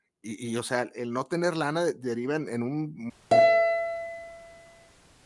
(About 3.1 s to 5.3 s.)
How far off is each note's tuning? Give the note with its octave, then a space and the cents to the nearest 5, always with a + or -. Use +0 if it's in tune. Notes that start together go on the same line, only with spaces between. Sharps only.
E5 +30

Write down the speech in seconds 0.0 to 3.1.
y, y, o sea, el no tener lana deriva en, un,